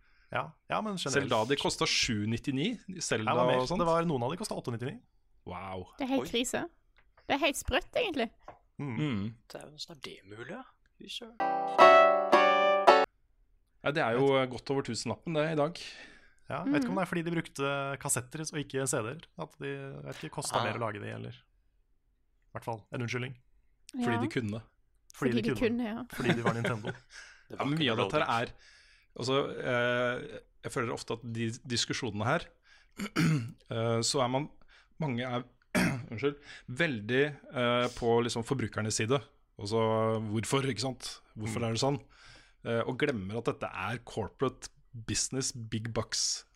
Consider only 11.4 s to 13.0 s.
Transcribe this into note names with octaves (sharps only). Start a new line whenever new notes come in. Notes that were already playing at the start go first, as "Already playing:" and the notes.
Already playing: E3 G3 C#4 G4
G3 D4 F#4 C#5 E5
G3 D4 F#4 C#5 D5
G3 C#4 F#4 A4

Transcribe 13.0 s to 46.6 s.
Ja, det er jo godt over tusenlappen, det, i dag. Ja, jeg vet ikke om det er fordi de brukte kassetter og ikke CD-er. At de vet ikke, kosta Ah. mer å lage de, eller I hvert fall en unnskyldning. Fordi Ja. de kunne. Fordi, de, kunne. ja. Fordi de var Nintendo. Det Ja, men mye av dette her er Altså, jeg, jeg føler ofte at de diskusjonene her eh, Så er man Mange er Unnskyld. Veldig eh, på liksom forbrukernes side. Altså hvorfor, ikke sant. Hvorfor er det sånn? Eh, og glemmer at dette er corporate business, big bucks.